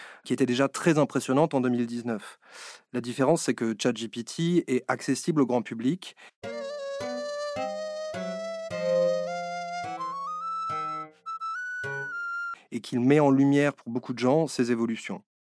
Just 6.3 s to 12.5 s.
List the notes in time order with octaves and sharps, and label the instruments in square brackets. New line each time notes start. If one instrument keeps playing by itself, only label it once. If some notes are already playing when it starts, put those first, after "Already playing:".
[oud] A#3 [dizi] C#5
[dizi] D5
C#5
D5
C#5
[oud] B3 [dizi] D5
[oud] C4 [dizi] D#5
[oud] F#3 [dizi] E5 F5
[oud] F3 [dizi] D#5
[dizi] F5
[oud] E3 [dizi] F#5
[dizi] C6
C#6
D#6
E6
[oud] D#3
[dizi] E6
E6
F#6
[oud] C#3
[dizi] F6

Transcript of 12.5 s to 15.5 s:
et qu'il met en lumière pour beaucoup de gens ces évolutions.